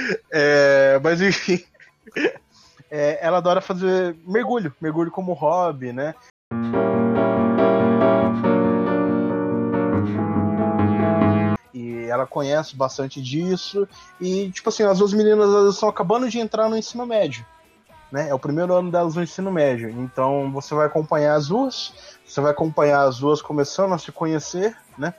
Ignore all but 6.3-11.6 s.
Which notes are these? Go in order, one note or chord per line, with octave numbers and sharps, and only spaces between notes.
A#2
G3 A#3 C#4 E4
A#2
G3 A#3 C#4 E4
A#2
G3 A#3 C#4 E4
A#2
G3 A#3 C#4 E4
A#2
F#3 A#3 D4
A#2
F#3 A#3 D4
A#2
F#3 A#3 D4
A#2
F#3 A#3 D4
G#2
E3 A3
G#2
E3 A3
G#2
E3 A3
G#2